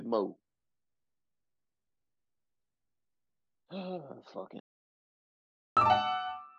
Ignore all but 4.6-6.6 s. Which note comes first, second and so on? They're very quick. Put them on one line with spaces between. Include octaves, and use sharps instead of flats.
E6 D6 A5 F#5